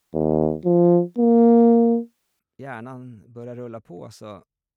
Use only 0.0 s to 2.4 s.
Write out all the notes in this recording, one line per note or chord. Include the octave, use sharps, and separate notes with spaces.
D#2
F3
A#3